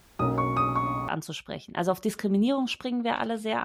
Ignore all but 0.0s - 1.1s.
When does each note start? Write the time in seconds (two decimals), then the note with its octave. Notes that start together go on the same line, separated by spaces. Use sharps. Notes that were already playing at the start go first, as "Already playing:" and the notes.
0.19 B1 B2 A#3 C#4 D#6
0.38 C#6
0.57 D#6
0.75 C#6